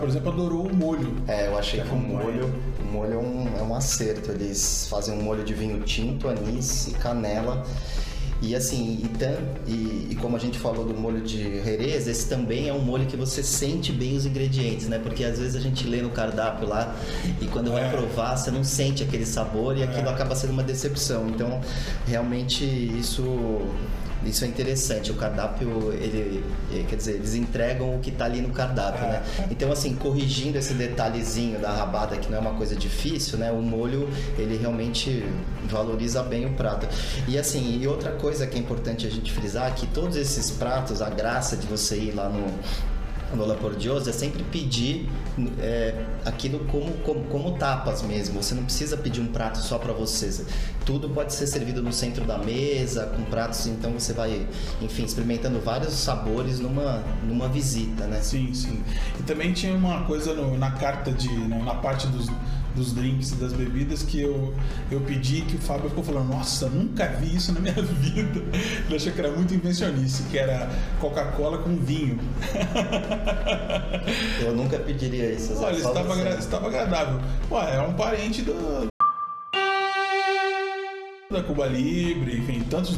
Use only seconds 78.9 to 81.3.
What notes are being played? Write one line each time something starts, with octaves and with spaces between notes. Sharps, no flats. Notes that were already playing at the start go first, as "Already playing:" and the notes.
D6
G4 F7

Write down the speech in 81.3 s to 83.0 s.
da Cuba Libre, enfim, tantos